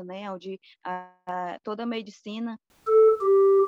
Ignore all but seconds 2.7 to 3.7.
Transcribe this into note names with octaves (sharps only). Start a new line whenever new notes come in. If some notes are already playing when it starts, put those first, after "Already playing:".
A4
G4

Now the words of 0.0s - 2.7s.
né? Onde a, toda medicina